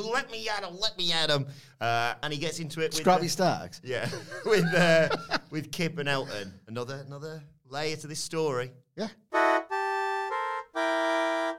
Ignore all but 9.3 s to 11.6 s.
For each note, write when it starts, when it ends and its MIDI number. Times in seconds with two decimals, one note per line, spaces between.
9.34 9.56 64
9.34 9.56 66
9.34 9.56 69
9.34 9.56 75
9.34 9.56 78
9.71 10.28 67
9.71 10.28 81
10.30 10.59 69
10.30 10.59 70
10.30 10.59 72
10.76 11.50 64
10.76 11.50 70
10.76 11.50 79
10.76 11.50 86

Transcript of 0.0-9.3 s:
Let me at him! Let me at him!" Uh, and he gets into it. With Scrappy the- Starks. yeah, with uh, with Kit and Elton. Another another layer to this story. Yeah,